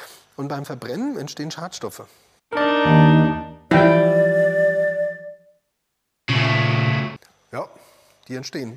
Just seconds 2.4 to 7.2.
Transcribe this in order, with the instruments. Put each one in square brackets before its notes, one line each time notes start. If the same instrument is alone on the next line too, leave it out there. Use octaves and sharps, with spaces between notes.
[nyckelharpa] D4 D#4 [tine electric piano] A#4 D5
[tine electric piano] D#2 [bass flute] D#3
[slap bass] E3 F3 [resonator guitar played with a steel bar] G3 [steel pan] E4 G5 [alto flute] D5
[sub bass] A#2 [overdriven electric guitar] C#3 A3